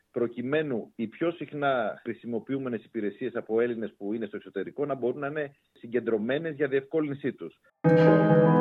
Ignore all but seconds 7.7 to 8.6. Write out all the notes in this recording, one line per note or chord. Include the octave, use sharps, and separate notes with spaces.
E3 D#4
G#3
E3
B3